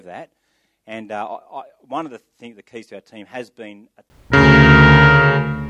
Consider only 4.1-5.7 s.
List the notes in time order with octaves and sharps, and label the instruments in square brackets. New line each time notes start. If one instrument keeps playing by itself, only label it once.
[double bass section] D2 [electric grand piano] C#3 [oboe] A#4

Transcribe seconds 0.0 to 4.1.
of that. And uh, I, one of the things, the keys to our team has been at